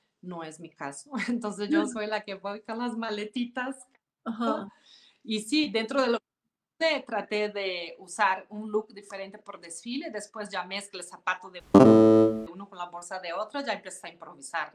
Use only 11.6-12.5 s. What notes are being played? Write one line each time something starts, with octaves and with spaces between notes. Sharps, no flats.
G2
C3
A2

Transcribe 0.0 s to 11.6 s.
no es mi caso, entonces yo soy la que voy con las maletitas. Y sí, dentro de lo que traté de usar un look diferente por desfile, después ya mezclé el zapato de